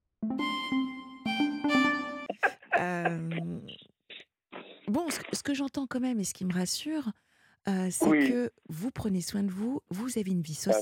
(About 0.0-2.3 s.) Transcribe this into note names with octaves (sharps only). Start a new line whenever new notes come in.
A3
C4
D4 C6
C4
A3 G5
D4
D4 D5
C4
D4